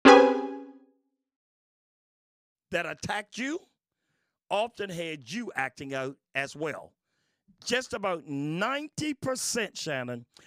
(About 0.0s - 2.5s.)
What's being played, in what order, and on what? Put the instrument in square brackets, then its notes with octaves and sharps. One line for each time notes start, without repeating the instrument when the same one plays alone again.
[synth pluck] C4 C#4 G4 G#4 B4 G#5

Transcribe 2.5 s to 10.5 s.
that attacked you, often had you acting out as well. Just about 90%, Shannon,